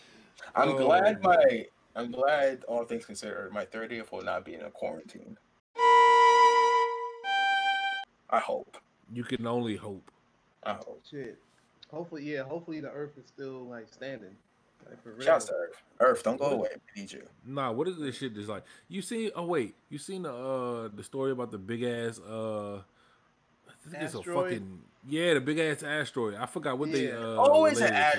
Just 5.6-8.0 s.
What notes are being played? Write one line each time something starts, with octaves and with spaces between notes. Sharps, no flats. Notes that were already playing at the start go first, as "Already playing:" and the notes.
A#4 B5
G5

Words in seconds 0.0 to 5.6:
I'm Oh, glad man. my I'm glad all things considered my 30th will not be in a quarantine.